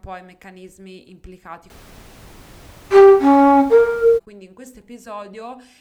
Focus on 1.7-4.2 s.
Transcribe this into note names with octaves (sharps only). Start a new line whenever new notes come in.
G4
C#4
A#4